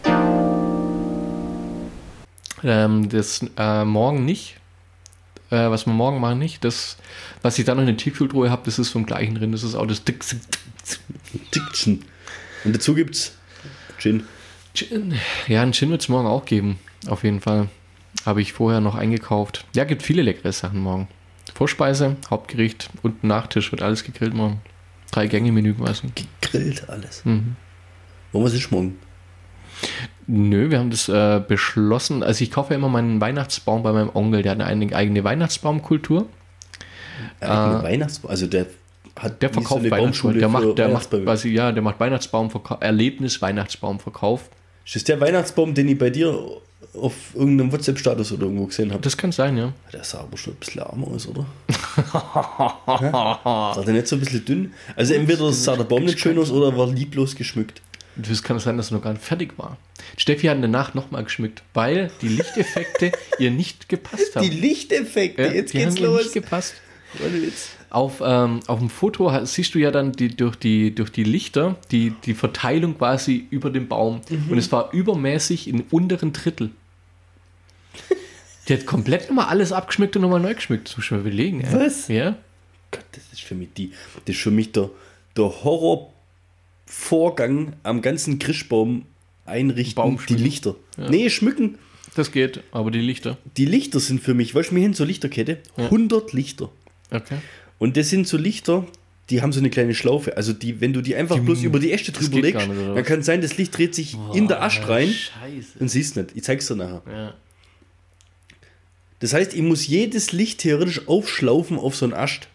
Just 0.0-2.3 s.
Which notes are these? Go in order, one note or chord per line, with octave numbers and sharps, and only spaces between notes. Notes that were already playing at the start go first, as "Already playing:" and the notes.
F3 A#3 D4 D#4 G4 D5